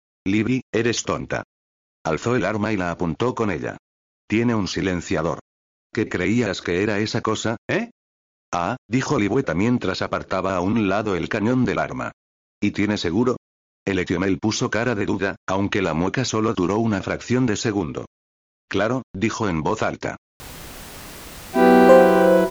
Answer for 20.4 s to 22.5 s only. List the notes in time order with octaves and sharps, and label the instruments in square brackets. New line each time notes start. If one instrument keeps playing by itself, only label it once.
[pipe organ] F#3 E4 B4 [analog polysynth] B3 [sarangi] G4
[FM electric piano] C5